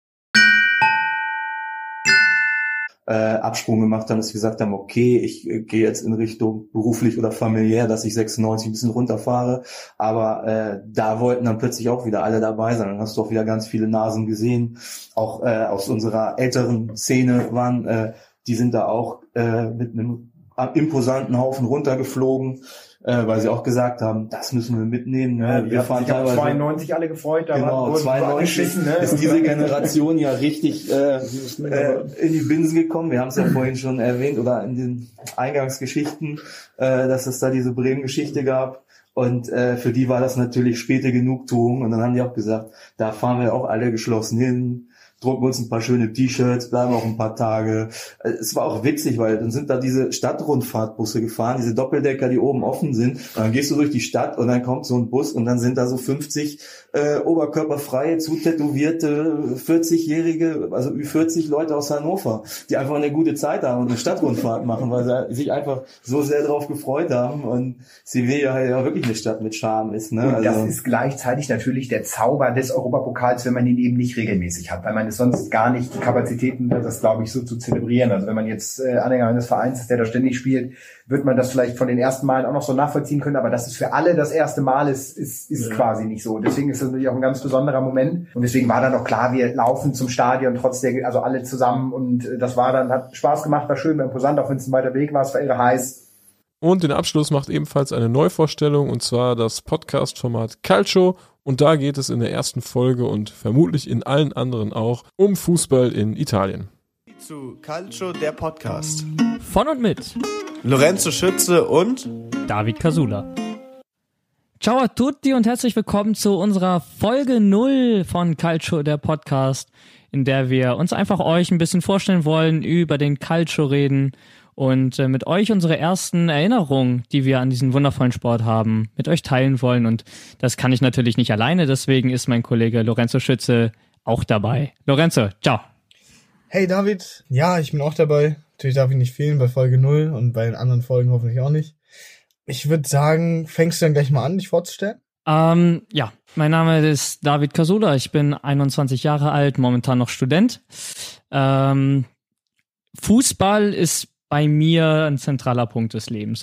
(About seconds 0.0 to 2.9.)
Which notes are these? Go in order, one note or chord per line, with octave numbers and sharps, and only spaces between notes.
F#6 G6 A#6 D7 F#7
A5
F#6 A6 C7 E7